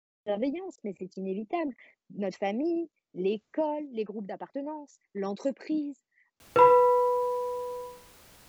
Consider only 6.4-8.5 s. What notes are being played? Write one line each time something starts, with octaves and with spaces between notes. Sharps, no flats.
B4 B5